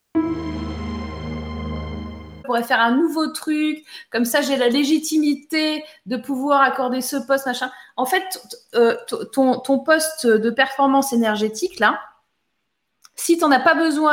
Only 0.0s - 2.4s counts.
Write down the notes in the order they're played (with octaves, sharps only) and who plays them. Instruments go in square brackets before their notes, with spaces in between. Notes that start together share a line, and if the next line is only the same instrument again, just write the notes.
[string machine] D#2 G#2 C6 [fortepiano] E4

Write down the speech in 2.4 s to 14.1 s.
pourrait faire un nouveau truc. Comme ça, j'ai la légitimité de pouvoir accorder ce poste, machin. En fait, euh, ton, ton poste de performance énergétique, là, si tu n'en as pas besoin